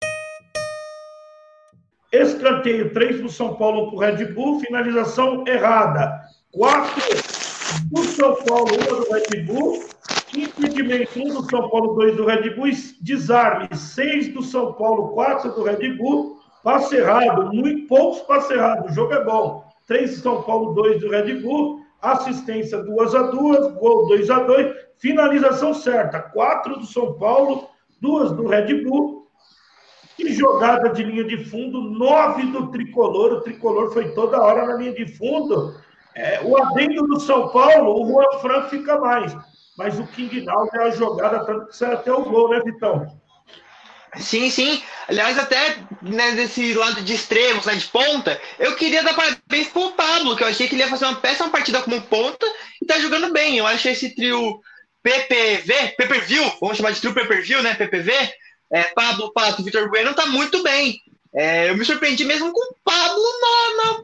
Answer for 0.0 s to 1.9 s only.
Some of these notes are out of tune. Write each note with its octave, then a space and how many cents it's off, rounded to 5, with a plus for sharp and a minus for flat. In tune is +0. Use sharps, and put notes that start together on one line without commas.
D#5 +0
D#5 -25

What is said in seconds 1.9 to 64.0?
Escanteio 3 para o São Paulo, um para o Red Bull. Finalização errada. 4 do São Paulo, 1 do Red Bull. Impedimento 1 do São Paulo, 2 do Red Bull. Desarme 6 do São Paulo, 4 do Red Bull. Passe errado, muito poucos passe errado. O jogo é bom. 3 do São Paulo, 2 do Red Bull. Assistência 2 a 2 gol 2 a 2 Finalização certa, quatro do São Paulo, duas do Red Bull. E jogada de linha de fundo, nove do Tricolor. O Tricolor foi toda hora na linha de fundo. É, o adendo do São Paulo, o Juan Fran fica mais. Mas o King Now é a jogada, tanto que sai até o gol, né, Vitão? Sim, sim. Aliás, até né, desse lado de extremos, né, de ponta, eu queria dar parabéns pro Pablo, que eu achei que ele ia fazer uma péssima partida como ponta e tá jogando bem. Eu achei esse trio PPV, PPV, vamos chamar de trio PPV, né? PPV, é, Pablo, Pato, Vitor Bueno tá muito bem. É, eu me surpreendi mesmo com o Pablo na, na